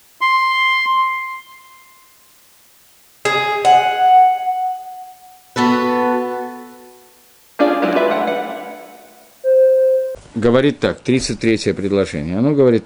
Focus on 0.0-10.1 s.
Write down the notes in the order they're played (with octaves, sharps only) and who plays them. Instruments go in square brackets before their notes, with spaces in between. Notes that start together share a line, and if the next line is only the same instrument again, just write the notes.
[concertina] C6
[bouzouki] G#4
F#5
[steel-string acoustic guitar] B3 F#4 A4 B4
[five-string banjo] C#4 D4 F4 G#4 D5
F#3 G#3 E4 F#4 G4
F4 B4 E5 B5
A3 F#5 G5
F#5
[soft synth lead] C5